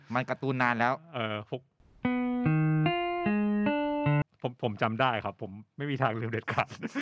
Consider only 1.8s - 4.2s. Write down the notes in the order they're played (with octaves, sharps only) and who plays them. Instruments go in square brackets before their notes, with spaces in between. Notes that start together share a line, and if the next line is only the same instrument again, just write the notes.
[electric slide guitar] B3
D#3
F4
G#3
D4
D3